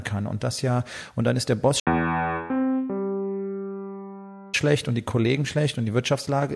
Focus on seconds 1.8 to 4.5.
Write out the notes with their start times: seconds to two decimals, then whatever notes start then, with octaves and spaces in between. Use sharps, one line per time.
1.87 E2
2.50 C4
2.89 G3